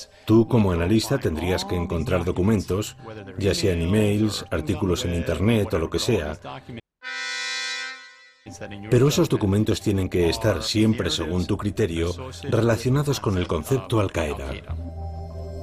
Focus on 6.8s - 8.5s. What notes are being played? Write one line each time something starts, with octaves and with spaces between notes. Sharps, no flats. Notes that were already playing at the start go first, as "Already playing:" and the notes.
C4 B4